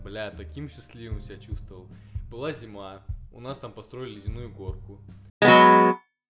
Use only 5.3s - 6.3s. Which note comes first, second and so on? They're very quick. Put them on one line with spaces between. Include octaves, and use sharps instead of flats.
G#3 B3 F#3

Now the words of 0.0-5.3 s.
Бля, таким счастливым себя чувствовал. Была зима, у нас там построили ледяную горку.